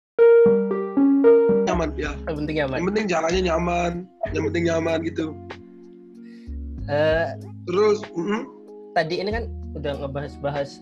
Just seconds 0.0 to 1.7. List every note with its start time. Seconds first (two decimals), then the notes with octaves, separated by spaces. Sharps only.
0.19 A#4
0.46 G3
0.71 G4
0.97 C#4
1.24 A#4
1.49 G3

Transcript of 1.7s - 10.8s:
nyaman ya. Yang penting nyaman. Yang penting jalannya nyaman. Yang penting nyaman gitu. Eh, Terus, mm, tadi ini kan udah ngebahas-bahas